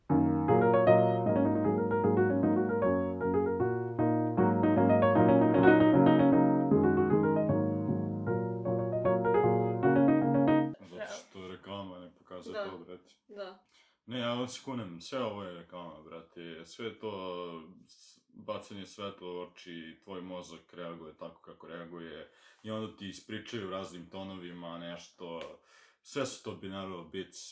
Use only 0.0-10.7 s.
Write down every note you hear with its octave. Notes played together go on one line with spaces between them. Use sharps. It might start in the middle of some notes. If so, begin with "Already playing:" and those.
F#2 D#3 A#3
A#2 F#3 A#3 G#4
A#4
C#5
A#2 F#3 A#3 D#5
G#2 F#3 A#3 D#5
C#4
D#4
D#4
G#2 F#3 A#3 G#4
A#4
A#4
G#2 F#3 A#3 G#4
F#4
C#4
G#2 F#3 A#3 D#4
F#4
A#4
F#2 F#3 A#3 C#5
F#2 F#3 A#3 A#4
G#4
A#4
A#2 A#3 F#4
A#2 A#3 D#4
G#2 F#3 A#3 F#4
D#4
G#2 F#3 A#3 C#4
D#5
C#5
A#2 F#3 A#3 D#4
C#4
D#4
A#2 F#3 A#3 C#4
F#4
D#4
D#4
C#3 F#3 A#3 C#4
D#4
C#4
C#3 F#3 A#3 D#4
F#2 D#3 G#3 G#4
F#4
F#4
F#2 D#3 G#3 G#4
A#4
D#5
G#2 D#3 F#3 A#3 C#5
G#2 D#3 F#3 A#3
A#2 F#3 A#3 A#4
A#2 F#3 A#3 C#5
C#5
D#5
A#2 F#3 A#3 C#5
A#4
G#4
A#2 F#3 A#3
C#3 A#3 F#4
C#4
D#4
C#3 A#3
C#4
D#4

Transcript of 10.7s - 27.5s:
Zato što reklama ne pokazuje Da. to, brate. Da. Ne, ja vam se kunem, sve ovo je reklama, brate. Sve to bacanje svetla u oči, tvoj mozak reaguje tako kako reaguje. I onda ti ispričaju raznim tonovima nešto. Sve su to binarova bit,